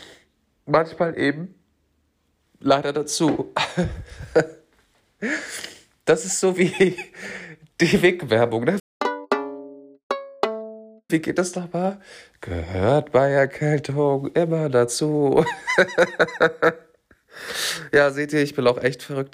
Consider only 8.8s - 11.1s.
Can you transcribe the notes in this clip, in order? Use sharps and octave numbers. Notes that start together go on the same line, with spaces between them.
D4 B4
C#3 D4
C#5
A3